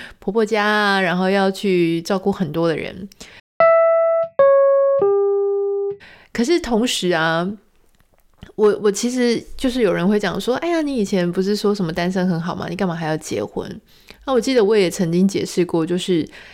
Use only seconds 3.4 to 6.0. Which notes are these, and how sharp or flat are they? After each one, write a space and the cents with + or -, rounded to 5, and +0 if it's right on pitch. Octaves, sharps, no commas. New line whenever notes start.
E5 +5
C#5 -10
G4 +35